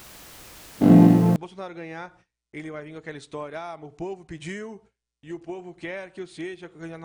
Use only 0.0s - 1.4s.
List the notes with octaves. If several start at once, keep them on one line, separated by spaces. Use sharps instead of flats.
G1 A#2 F3 A3